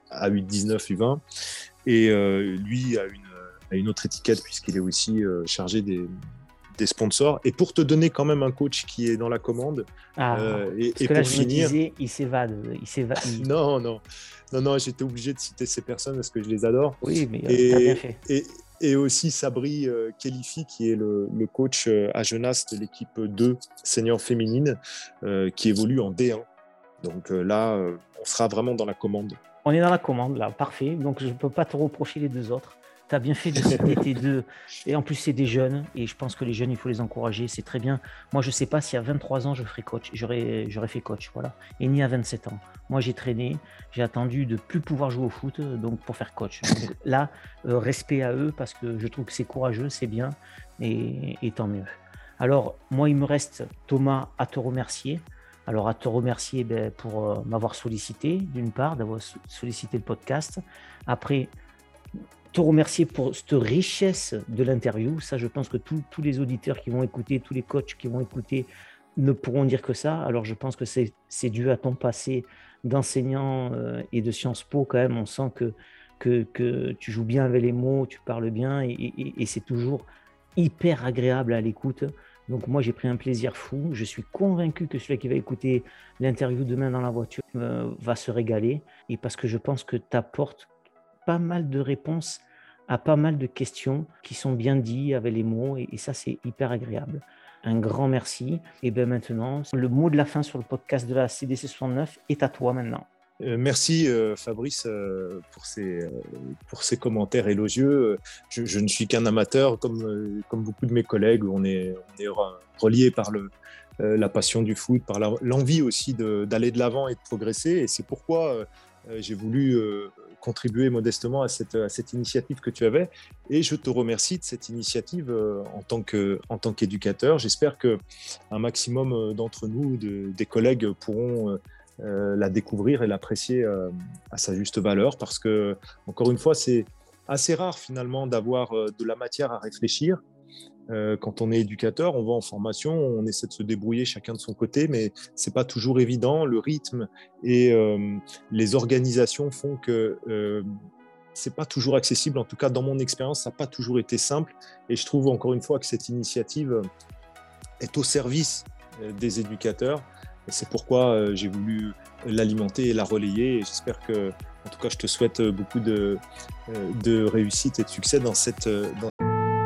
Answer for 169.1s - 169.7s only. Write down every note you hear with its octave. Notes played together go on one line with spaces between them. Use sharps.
A2 F3 A#3 A4